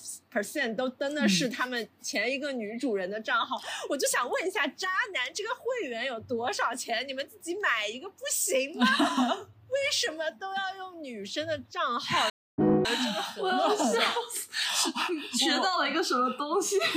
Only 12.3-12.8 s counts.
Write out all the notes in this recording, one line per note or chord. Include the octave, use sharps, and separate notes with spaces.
D#3 G#3 D#4 F#4 B4